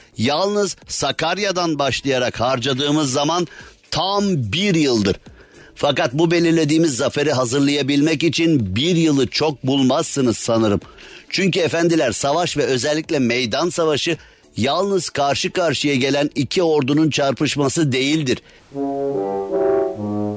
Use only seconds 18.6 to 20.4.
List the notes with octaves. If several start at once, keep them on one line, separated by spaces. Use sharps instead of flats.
C#3
G2 G4
F#3 E4 G4 C#5
G#2